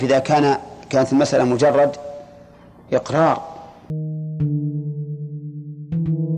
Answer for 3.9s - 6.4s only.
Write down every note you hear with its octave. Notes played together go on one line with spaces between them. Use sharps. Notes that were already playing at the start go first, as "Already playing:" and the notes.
Already playing: D#3
D3
E3
D#3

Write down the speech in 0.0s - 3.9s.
إذا كان كانت المسألة مجرد إقرار.